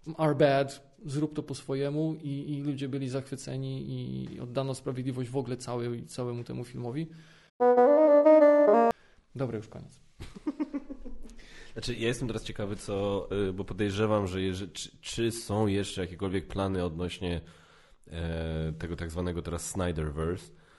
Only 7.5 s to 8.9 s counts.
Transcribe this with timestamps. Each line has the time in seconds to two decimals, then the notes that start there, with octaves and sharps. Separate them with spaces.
7.61 B3
7.77 B3
7.87 D4
7.98 D#4
8.08 D4
8.26 D#4
8.41 D4
8.67 G#3
8.74 A#3